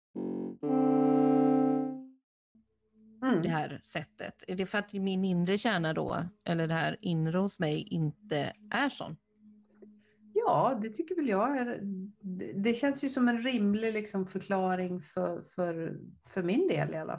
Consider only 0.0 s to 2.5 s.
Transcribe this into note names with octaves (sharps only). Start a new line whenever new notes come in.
F#1
D3 C4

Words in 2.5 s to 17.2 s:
mm. det här sättet? Är det för att min inre kärna då, eller det här inre hos mig, inte är sån? Ja, det tycker väl jag. Är, det känns ju som en rimlig liksom förklaring för, för, för min del i alla